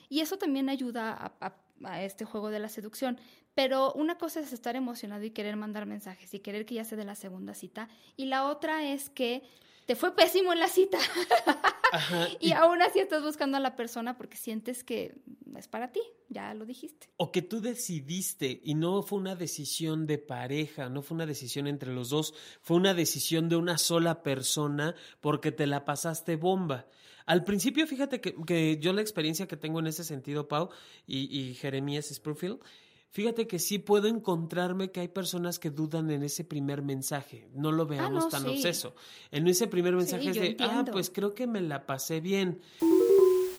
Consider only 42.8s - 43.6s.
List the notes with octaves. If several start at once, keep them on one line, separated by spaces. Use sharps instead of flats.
E4
F#4
A#4
G4
F#4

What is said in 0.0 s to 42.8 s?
Y eso también ayuda a, a este juego de la seducción. Pero una cosa es estar emocionado y querer mandar mensajes y querer que ya se dé la segunda cita. Y la otra es que te fue pésimo en la cita. Ajá, y aún así estás buscando a la persona porque sientes que es para ti. Ya lo dijiste. O que tú decidiste y no fue una decisión de pareja, no fue una decisión entre los dos, fue una decisión de una sola persona porque te la pasaste bomba. Al principio, fíjate que, que yo la experiencia que tengo en ese sentido, Pau, y, y Jeremías Sprufield, fíjate que sí puedo encontrarme que hay personas que dudan en ese primer mensaje. No lo veamos no, tan sí. obseso. En ese primer mensaje es de, ah, pues creo que me la pasé bien.